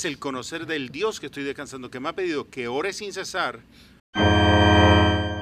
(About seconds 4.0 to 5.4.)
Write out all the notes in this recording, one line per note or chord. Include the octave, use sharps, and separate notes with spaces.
F2 G#2 G6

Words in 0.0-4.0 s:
es el conocer del Dios que estoy descansando, que me ha pedido que ore sin cesar,